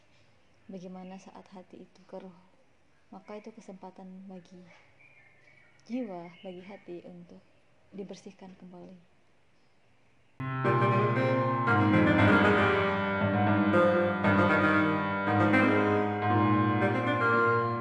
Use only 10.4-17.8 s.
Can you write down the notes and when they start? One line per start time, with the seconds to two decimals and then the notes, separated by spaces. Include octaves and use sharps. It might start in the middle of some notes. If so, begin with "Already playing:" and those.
Already playing: C3
10.64 A#2 G3
10.81 G3
10.92 G3
10.99 G#3
11.16 C4
11.67 G#2 A#3
11.80 C4
11.93 F2 C4
12.06 D4
12.18 G2 C4
12.27 G#3
12.31 A#3
12.44 G#3
12.57 G3
13.21 G2
13.33 G#2
13.47 G2
13.73 F3
14.24 G2 D#3
14.38 F3
14.49 D#3
14.63 D#3
15.27 G#2 D#3
15.40 F3
15.53 C4
15.62 A#3
15.66 G#3
16.22 G#2
16.30 A#2
16.81 G3
16.94 C4
17.07 D4
17.21 A#3
17.33 A#2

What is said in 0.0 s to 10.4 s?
Bagaimana saat hati itu keruh maka itu kesempatan bagi jiwa bagi hati untuk dibersihkan kembali